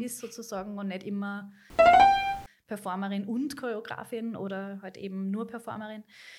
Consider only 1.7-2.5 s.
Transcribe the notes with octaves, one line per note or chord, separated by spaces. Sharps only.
E5
F5
F#5
G5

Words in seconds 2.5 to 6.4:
Performerin und Choreografin oder halt eben nur Performerin.